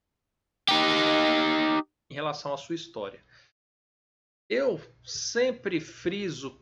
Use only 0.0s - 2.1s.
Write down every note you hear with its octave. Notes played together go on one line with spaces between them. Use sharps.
D#4 G4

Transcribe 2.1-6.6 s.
relação à sua história. Eu sempre friso